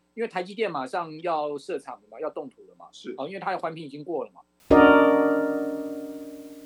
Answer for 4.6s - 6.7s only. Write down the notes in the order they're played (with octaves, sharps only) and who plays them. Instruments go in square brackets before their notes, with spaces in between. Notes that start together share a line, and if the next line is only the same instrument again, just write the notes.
[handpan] C#4 D4 F#4 A#4 D5 D#5